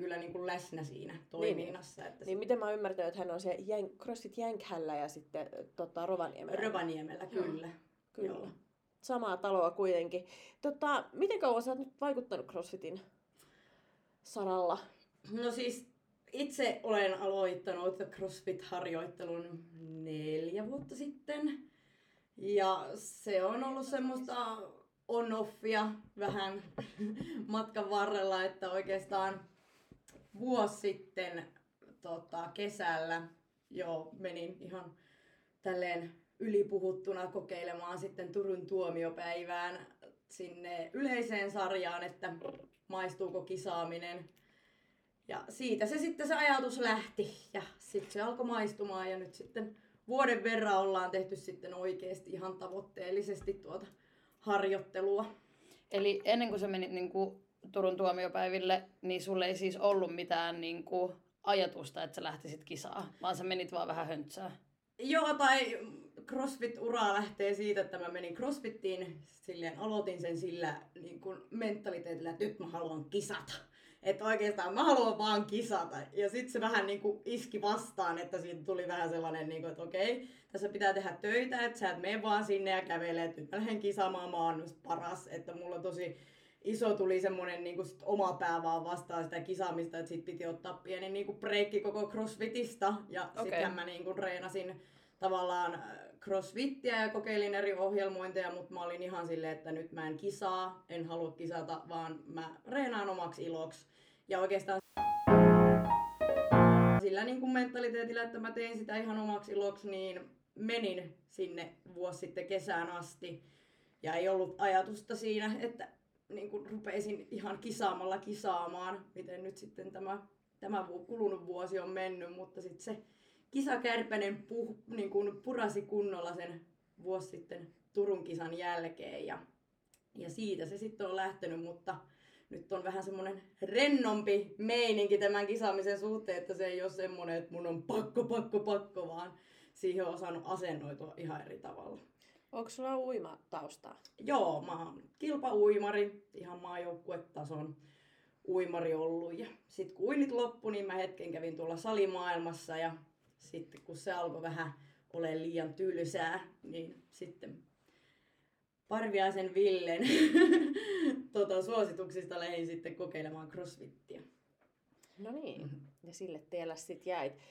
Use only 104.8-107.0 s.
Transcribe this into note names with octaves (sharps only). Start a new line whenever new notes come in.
G#5
A#1 G#2 F3 G#3
G#5
A#5
D#5
C#5
D#5
A#1 A#2 F3 A#3 G#5
F5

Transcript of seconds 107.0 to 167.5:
sillä niin kuin mentaliteetillä, että mä tein sitä ihan omaksi iloksi, niin menin sinne vuosi sitten kesään asti. Ja ei ollut ajatusta siinä, että niin kuin rupeisin ihan kisaamalla kisaamaan, miten nyt sitten tämä, tämä kulunut vuosi on mennyt, mutta sitten se kisakärpänen puh, niin kuin purasi kunnolla sen vuosi sitten Turun kisan jälkeen ja, ja siitä se sitten on lähtenyt, mutta nyt on vähän semmoinen rennompi meininki tämän kisaamisen suhteen, että se ei ole semmoinen, että mun on pakko, pakko, pakko, vaan siihen on osannut asennoitua ihan eri tavalla. Onko sulla uima taustaa? Joo, mä oon kilpauimari, ihan maajoukkuetason uimari ollut. Ja sitten kun uinit loppu, niin mä hetken kävin tuolla salimaailmassa ja sitten kun se alkoi vähän ole liian tylsää, niin sitten Parviaisen Villen tota, suosituksista lähdin sitten kokeilemaan crossfittiä. No niin, ja sille tiellä sitten jäit.